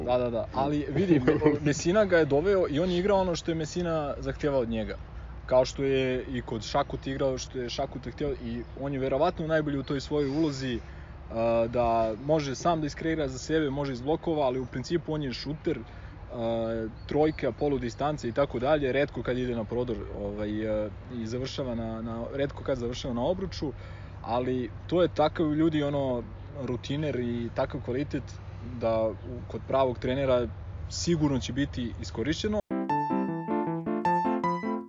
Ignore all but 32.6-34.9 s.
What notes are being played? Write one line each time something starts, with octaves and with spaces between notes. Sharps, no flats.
G3 C4 E4
D3 A5
G3 C4 E4
E3
A3 D4 F4
E3
A3 D4 F4
F3 A5
A3 C4 F4
F3 B5
A3 C4 F4